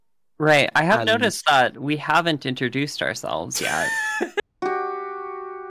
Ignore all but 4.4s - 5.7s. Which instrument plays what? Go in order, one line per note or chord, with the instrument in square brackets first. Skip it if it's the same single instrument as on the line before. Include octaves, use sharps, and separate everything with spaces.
[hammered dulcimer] F#4 G4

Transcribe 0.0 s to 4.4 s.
Right. I have And- noticed that we haven't introduced ourselves yet.